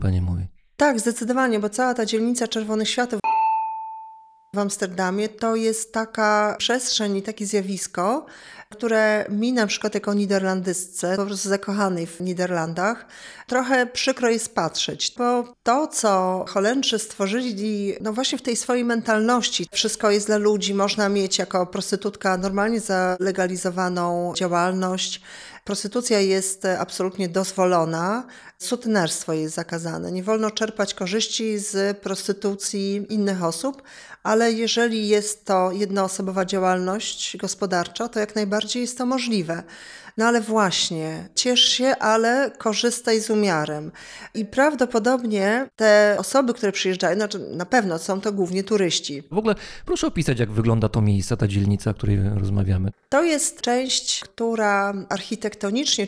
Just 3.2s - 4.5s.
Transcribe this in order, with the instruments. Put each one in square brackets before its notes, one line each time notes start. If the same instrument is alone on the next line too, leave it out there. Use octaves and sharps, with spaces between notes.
[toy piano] A5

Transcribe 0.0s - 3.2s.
pani mówi. Tak, zdecydowanie, bo cała ta dzielnica Czerwonych Światów